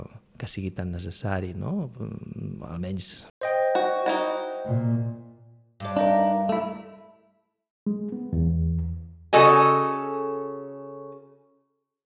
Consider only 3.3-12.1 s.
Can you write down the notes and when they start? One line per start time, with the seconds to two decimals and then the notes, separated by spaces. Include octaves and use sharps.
3.41 C5 D#5 G5
3.75 F#4
4.06 D#4 E4 F#4
4.66 A#2
5.80 G2 D5
5.97 D4 D#4 A#4
6.49 A3 E4
7.87 G#3
8.12 B3
8.33 E2
9.33 C#3 F#4 A4 D#5 G#5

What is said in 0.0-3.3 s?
que sigui tan necessari, no? Mm, almenys